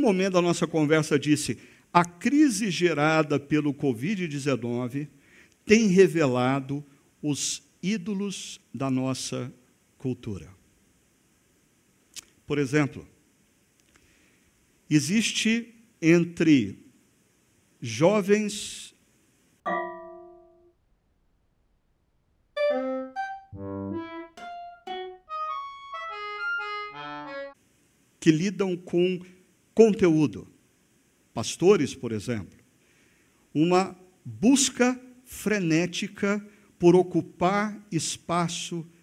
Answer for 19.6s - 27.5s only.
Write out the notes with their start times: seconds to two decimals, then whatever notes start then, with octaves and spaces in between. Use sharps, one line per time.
19.66 F4 E5 F5 C#6 D6
22.57 D5
22.70 C4
23.16 G5
23.53 G2
23.91 E4
24.37 F5
24.87 F#4
25.30 D#5
25.49 C#6
25.93 E5
26.11 G#4
26.39 F6
26.59 G#4
26.91 D3
27.25 C#4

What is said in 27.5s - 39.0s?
que lidam com conteúdo, pastores, por exemplo, uma busca frenética por ocupar espaço